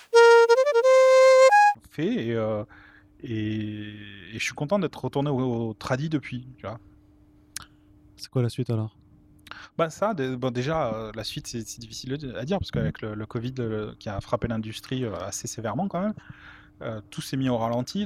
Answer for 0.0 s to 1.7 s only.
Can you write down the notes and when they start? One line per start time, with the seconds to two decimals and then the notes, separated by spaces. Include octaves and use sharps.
0.13 A#4
0.48 A#4
0.56 C5
0.65 D5
0.73 A#4
0.83 C5
1.50 G#5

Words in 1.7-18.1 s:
fait et, euh, et, et je suis content d'être retourné au, au tradi depuis. C'est quoi la suite alors? Bah ça, bon, déjà, euh, la suite, c'est difficile à dire parce qu'avec le, le Covid qui a frappé l'industrie euh, assez sévèrement quand même, euh, tout s'est mis au ralenti.